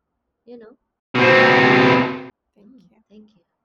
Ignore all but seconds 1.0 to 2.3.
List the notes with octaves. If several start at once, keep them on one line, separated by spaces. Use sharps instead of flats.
B2 C4